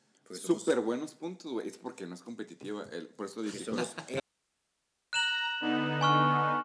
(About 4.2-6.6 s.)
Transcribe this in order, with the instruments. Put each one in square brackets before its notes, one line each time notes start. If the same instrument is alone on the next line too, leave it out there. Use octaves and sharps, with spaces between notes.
[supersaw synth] A#5 [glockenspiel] F#6 E7 F#7
[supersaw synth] D3 B3 D#4
[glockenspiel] G#5 C#6 F6